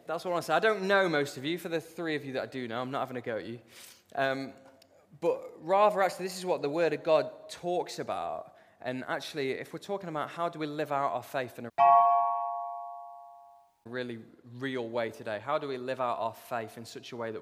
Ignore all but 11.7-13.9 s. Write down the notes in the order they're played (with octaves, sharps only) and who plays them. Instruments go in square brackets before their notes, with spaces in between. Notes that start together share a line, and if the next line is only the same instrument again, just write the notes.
[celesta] F5 G#5 A#5 C#6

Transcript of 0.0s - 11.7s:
That's what I say. I don't know most of you. For the three of you that I do know, I'm not having a go at you. Um, but rather, actually, this is what the Word of God talks about. And actually, if we're talking about how do we live out our faith in a